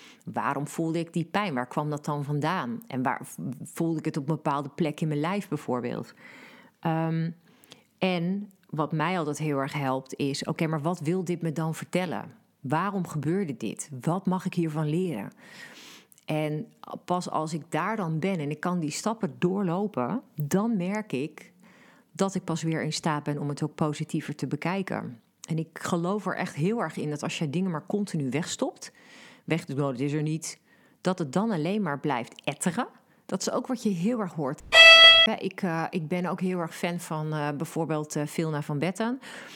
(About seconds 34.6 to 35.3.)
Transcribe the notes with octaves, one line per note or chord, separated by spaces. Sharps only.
E5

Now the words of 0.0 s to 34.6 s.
Waarom voelde ik die pijn? Waar kwam dat dan vandaan? En waar voelde ik het op een bepaalde plek in mijn lijf bijvoorbeeld? Um, en wat mij altijd heel erg helpt is: oké, maar wat wil dit me dan vertellen? Waarom gebeurde dit? Wat mag ik hiervan leren? En pas als ik daar dan ben en ik kan die stappen doorlopen, dan merk ik dat ik pas weer in staat ben om het ook positiever te bekijken. En ik geloof er echt heel erg in dat als je dingen maar continu wegstopt, wegdoet, oh, is er niet, dat het dan alleen maar blijft etteren. Dat is ook wat je heel erg hoort.